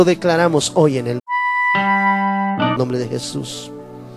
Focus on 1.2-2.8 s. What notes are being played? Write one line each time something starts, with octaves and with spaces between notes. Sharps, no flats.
B5
G3
B1 D4 D#4 D5